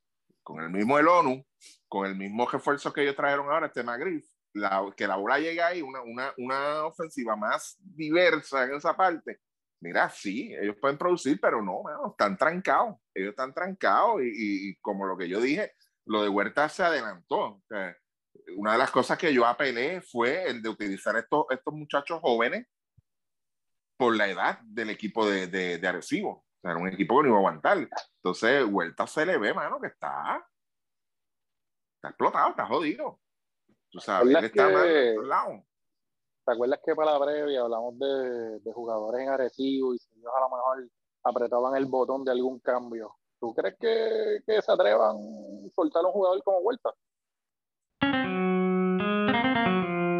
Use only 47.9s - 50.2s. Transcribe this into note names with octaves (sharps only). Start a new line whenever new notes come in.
C#4
C4
F#3
G#3
C4
A#3
C4
A#3
F#3
F3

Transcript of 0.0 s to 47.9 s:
con el mismo el ONU, con el mismo refuerzo que ellos trajeron ahora, este Magritte, la, que la bola llega ahí, una, una, una, ofensiva más diversa en esa parte. Mira, sí, ellos pueden producir, pero no, están trancados. Ellos están trancados y, como lo que yo dije, lo de Huerta se adelantó. Una de las cosas que yo apelé fue el de utilizar estos, estos muchachos jóvenes por la edad del equipo de, de, de Arecibo era un equipo que no iba a aguantar. Entonces, Vuelta se le ve, mano, que está, está explotado, está jodido. Tú sabes, él está que, mal ¿Te acuerdas que para la previa hablamos de, de jugadores en Arecibo y si ellos a lo mejor apretaban el botón de algún cambio? ¿Tú crees que, que se atrevan a soltar a un jugador como Vuelta?